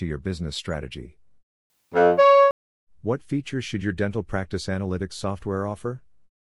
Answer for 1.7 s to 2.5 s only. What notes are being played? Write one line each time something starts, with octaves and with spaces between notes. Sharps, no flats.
F2
C#5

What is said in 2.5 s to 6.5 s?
What features should your dental practice analytics software offer?